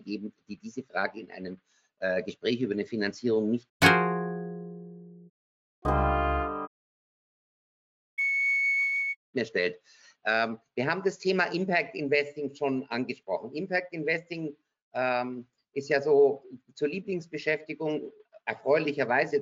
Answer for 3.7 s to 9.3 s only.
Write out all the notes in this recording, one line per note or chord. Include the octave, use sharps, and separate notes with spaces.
F3 F#4 G#4 A#4 C5
C#2 D3 G3 F4 C5 D#5
C#7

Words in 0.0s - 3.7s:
geben, die diese Frage in einem äh, Gespräch über eine Finanzierung nicht